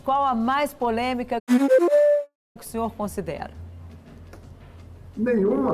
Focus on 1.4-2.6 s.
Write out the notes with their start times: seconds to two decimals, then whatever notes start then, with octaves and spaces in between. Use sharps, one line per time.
1.49 B3
1.59 C#4
1.69 C5
1.80 F4
1.90 D5